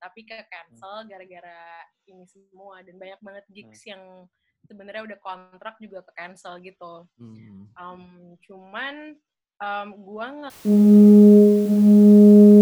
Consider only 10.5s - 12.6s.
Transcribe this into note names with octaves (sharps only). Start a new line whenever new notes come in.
G#3
G#3